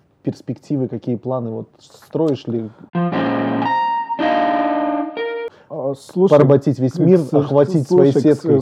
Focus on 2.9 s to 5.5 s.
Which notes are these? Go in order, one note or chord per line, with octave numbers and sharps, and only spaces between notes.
F3
A#2 G#3 C4 C#4
G#5 A#5
D4 D#4 D#5 F5
A#4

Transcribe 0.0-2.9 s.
перспективы, какие планы? Вот строишь ли